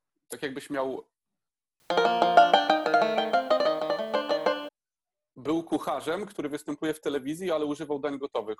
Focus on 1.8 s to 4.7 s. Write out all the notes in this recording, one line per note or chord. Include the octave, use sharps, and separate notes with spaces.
F3
A#4
A#3
F3
D4 F5
D4 G5
D#4 G5
D#3
F5
A3
D#3 G5
C4 F5
C4 D#5
D5
D#3 D#5
D#3
D5
A3
D4 C5
D#3 D5
D4 C5